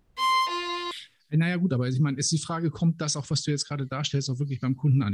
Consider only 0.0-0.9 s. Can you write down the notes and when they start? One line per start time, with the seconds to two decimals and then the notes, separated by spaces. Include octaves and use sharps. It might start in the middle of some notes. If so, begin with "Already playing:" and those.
0.18 C6
0.49 F4